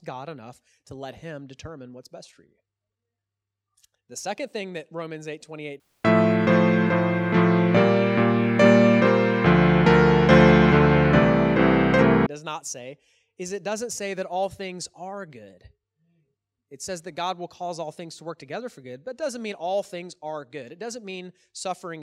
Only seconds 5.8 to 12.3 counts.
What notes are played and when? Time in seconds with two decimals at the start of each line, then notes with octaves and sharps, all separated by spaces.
6.04 A2 F3 A3 E5
6.47 A2 F3 A3 C5
6.90 A2 F3 A3 C5
7.32 A2 F3 A3
7.74 A#2 G3 A#3 D5
8.17 A#2 G3 A#3
8.59 A#2 G3 A#3 D5
9.01 A#2 G3 A#3 C5
9.44 D2 D3 F3 A3
9.86 D2 D3 F3 A3 A#4
10.29 D2 D3 F3 A3 C5
10.72 D2 D3 F3 A3
11.13 C2 C3 E3 A3 D5
11.56 C2 C3 E3 A3 C5
11.94 C5
11.98 C2 C3 E3 A3 A#4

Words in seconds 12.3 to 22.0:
does not say is it doesn't say that all things are good. It says that God will cause all things to work together for good, but doesn't mean all things are good. It doesn't mean suffering